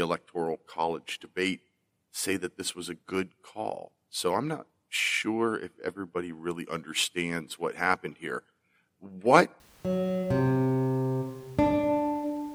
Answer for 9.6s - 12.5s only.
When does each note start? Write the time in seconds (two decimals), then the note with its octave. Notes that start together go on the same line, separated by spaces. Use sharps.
9.85 F#3
10.30 C3
11.59 D4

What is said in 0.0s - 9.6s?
electoral college debate say that this was a good call. So I'm not sure if everybody really understands what happened here. What